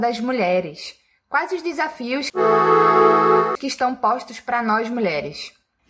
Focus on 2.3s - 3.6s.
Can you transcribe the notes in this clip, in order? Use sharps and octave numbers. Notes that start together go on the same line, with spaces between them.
E3 A3 F#4 G#4 A4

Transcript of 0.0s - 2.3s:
das Mulheres. Quais os desafios